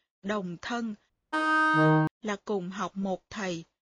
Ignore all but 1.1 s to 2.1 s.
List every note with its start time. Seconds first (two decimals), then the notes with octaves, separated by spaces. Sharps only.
1.33 D#4
1.75 D#3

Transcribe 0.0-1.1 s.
đồng thân